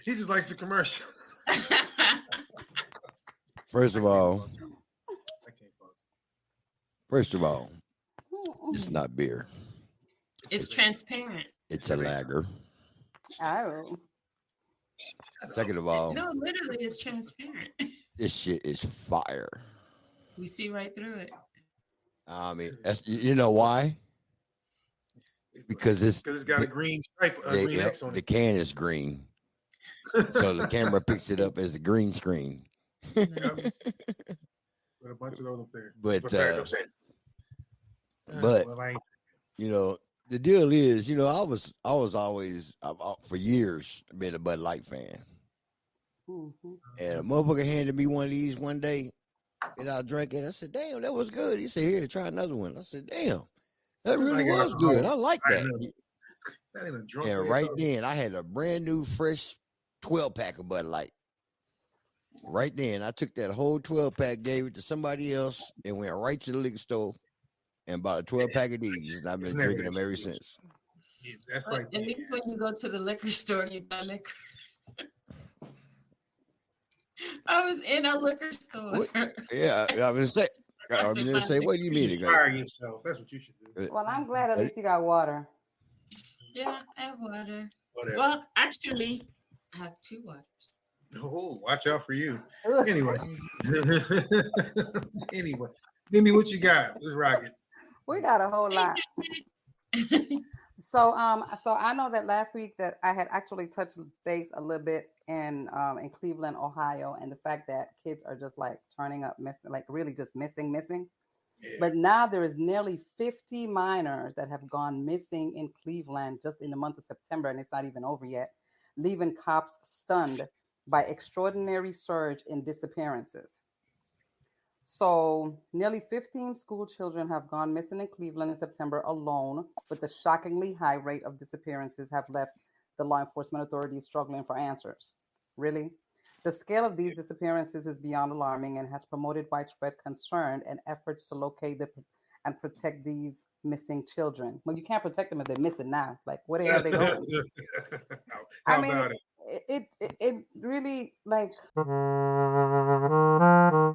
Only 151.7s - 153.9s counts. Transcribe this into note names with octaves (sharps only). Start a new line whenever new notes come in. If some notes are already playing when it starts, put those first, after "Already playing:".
D#3
C#3
D#3
F3
D#3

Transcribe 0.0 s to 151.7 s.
He just likes the commercial. First of all, first of all, it's not beer. It's transparent. It's a lager. Oh. Second of all, no, literally, it's transparent. This shit is fire. We see right through it. I mean, that's you know why? Because it's because it's got a green stripe, a green X on the can is green, so the camera picks it up as a green screen. With a bunch of those up there. But uh, but you know, the deal is, you know, I was I was always uh, for years been a Bud Light fan, mm-hmm. and a motherfucker handed me one of these one day, and I drank it. I said, "Damn, that was good." He said, "Here, try another one." I said, "Damn, that really was good. I like that." that and right then, I had a brand new, fresh twelve pack of Bud Light. Right then, I took that whole twelve pack, gave it to somebody else, and went right to the liquor store and bought a 12 pack of these, and I've been drinking them ever since. Yeah, that's like at least when you go to the liquor store, you buy liquor. I was in a liquor store. What? Yeah, I was say. I'm gonna say, what do you mean? You fire yourself. That's what you should do. Uh, well, I'm glad at least you got water. Yeah, I have water. Whatever. Well, actually, I have two waters. Oh, watch out for you. anyway, anyway, give me what you got. Let's rock it. We got a whole lot. so um so I know that last week that I had actually touched base a little bit in um in Cleveland, Ohio, and the fact that kids are just like turning up missing, like really just missing, missing. Yeah. But now there is nearly 50 minors that have gone missing in Cleveland just in the month of September, and it's not even over yet, leaving cops stunned by extraordinary surge in disappearances. So, nearly 15 school children have gone missing in Cleveland in September alone, with the shockingly high rate of disappearances have left the law enforcement authorities struggling for answers. Really? The scale of these disappearances is beyond alarming and has promoted widespread concern and efforts to locate the, and protect these missing children. Well, you can't protect them if they're missing now. It's like, where the hell they going? I mean, it? It, it it really like